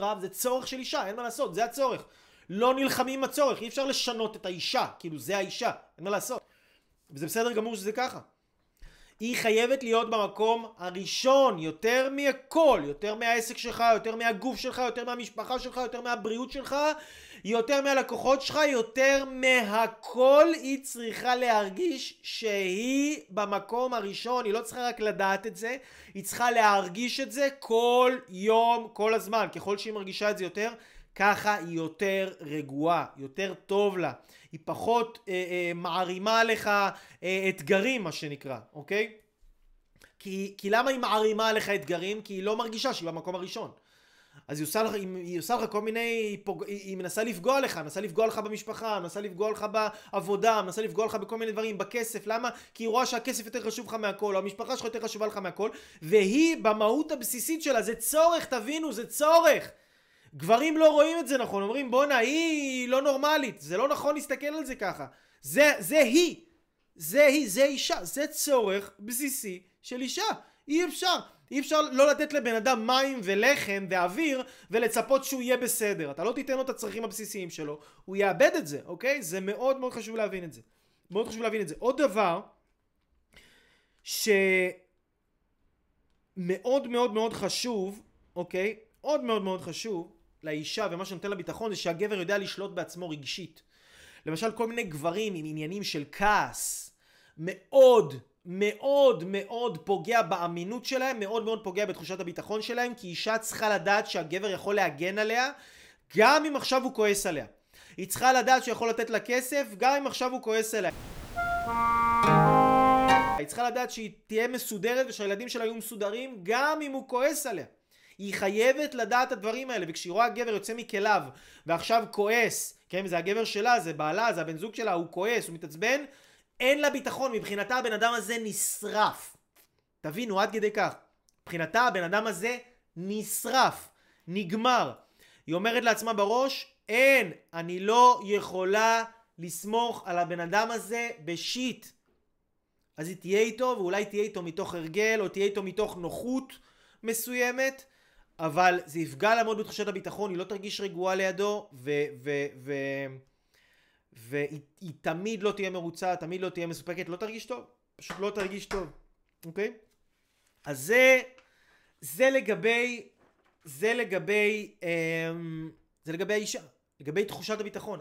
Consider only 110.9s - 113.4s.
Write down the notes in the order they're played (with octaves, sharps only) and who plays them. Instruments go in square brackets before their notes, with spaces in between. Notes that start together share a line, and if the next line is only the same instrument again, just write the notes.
[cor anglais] F5
A#3
[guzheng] D#3 G#3
[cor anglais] C4
[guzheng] C#5 G5 A#5